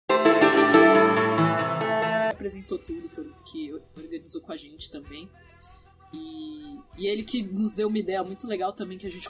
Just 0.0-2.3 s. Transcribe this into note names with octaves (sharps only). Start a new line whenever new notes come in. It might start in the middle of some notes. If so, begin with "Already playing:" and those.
A3 G4 C5
E4 A4
A2
D4 G4
A2 D4 G4
G3 E4 A4
A2
A2
E3
C3
A3
A3